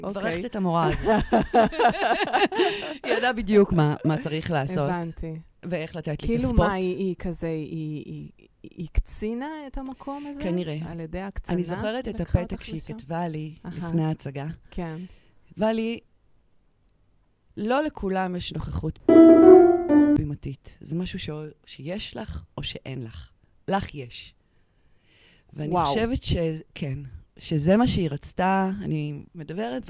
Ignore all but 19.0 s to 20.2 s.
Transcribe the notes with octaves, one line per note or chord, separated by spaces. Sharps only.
E4
E4
F#4
F4
D4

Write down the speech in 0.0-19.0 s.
אוקיי. מברכת את המורה הזאת. היא ידעה בדיוק מה, מה צריך לעשות, הבנתי. ואיך לתת לי את כאילו הספוט. מה, היא, היא כזה, היא, היא, היא הקצינה את המקום הזה? כנראה. על ידי הקצנה? אני זוכרת את הפתק שהיא לשם? כתבה לי אהה. לפני ההצגה. כן. כתבה לי, לא לכולם יש נוכחות